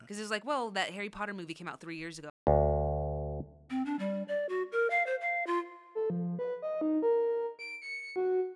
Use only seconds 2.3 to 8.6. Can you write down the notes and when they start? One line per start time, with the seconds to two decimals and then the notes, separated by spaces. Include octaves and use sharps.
2.47 D2
3.70 C4
3.86 D4
3.99 G3
4.28 D5
4.49 F#4
4.72 A#4
4.90 F5
5.06 C5
5.21 F5
5.47 F4
5.95 A4
6.10 F3
6.39 B4
6.62 D#5
6.81 D#4
7.02 A#4
7.59 D7
7.82 C#7
8.16 F#4